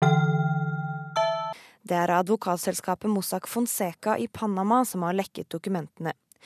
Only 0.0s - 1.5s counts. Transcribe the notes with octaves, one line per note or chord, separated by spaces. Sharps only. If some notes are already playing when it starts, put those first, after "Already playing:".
D3 E3 G5 F6
E5 A5 E6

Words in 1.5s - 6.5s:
Det er advokatselskapet Mossack Fonseca i Panama som har lekket dokumentene.